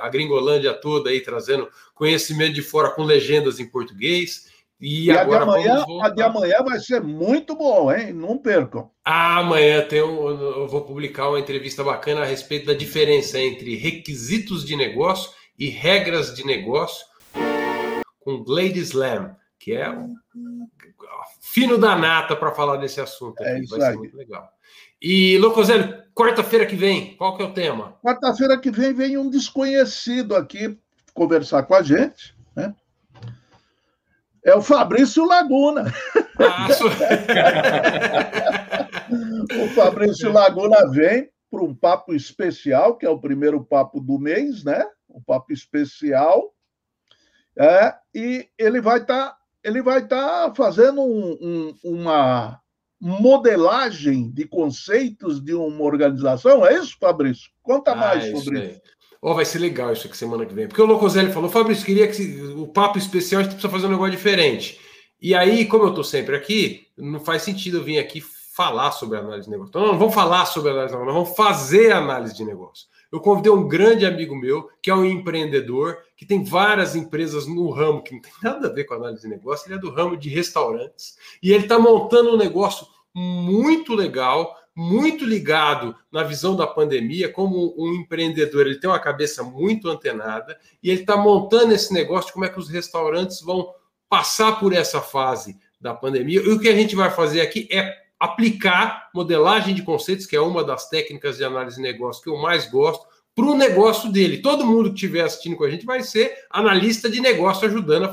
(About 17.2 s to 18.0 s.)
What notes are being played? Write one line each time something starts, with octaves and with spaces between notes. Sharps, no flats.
A#3 D4 F#4 A4 A#4